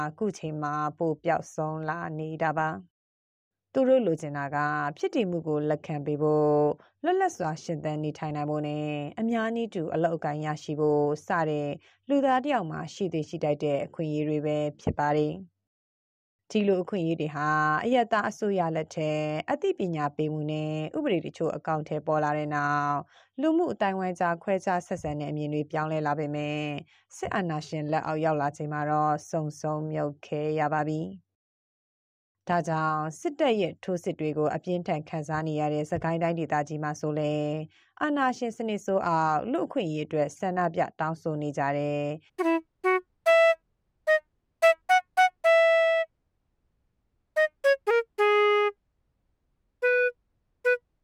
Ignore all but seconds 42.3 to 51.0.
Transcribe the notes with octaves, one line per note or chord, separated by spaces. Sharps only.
F#4
E4
F#4
E5
D#5
E5
F#5
F#5
E5
D#5
C#5
G#4
A#4
G#4
B4
B4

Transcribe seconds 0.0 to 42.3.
ခုချိန်မှာပိုပျောက်ဆုံးလာနေတာပါသူတို့လိုချင်တာကဖြစ်တည်မှုကိုလက်ခံပေးဖို့လွတ်လပ်စွာရှင်သန်နေထိုင်နိုင်ဖို့နဲ့အများနည်းတူအလောက်အကိုင်းရရှိဖို့စတဲ့လူသားတယောက်မှာရှိသေးရှိတိုက်တဲ့အခွင့်အရေးတွေပဲဖြစ်ပါတယ်။ဒီလိုအခွင့်အရေးတွေဟာအယက်သားအစိုးရလက်ထက်အသိပညာပေးမှုနဲ့ဥပဒေတချို့အကောင့်ထဲပေါ်လာတဲ့နောက်လူမှုအတိုင်းဝိုင်းကြားခွဲခြားဆက်ဆံတဲ့အမြင်တွေပြောင်းလဲလာပေမဲ့စစ်အာဏာရှင်လက်အောက်ရောက်လာချိန်မှာတော့စုံစုံမြုပ်ခဲရပါပြီ။ဒါကြောင့်စစ်တပ်ရဲ့ထိုးစစ်တွေကိုအပြင်းထန်ခံစားနေရတဲ့စကိုင်းတိုင်းဒေသကြီးမှာဆိုလဲအာဏာရှင်စနစ်ဆိုးအောင် လူအခွင့်အရေးအတွက်ဆန္ဒပြတောင်းဆိုနေကြတဲ့